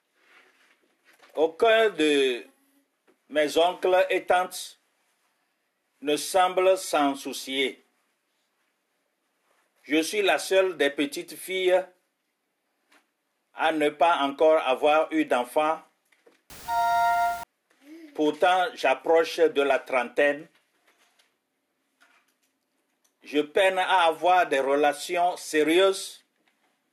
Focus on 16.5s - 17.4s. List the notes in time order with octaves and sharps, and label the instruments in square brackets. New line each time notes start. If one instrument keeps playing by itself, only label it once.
[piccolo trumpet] F5 [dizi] A#5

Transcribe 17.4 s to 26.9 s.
Pourtant, j'approche de la trentaine je peine à avoir des relations sérieuses.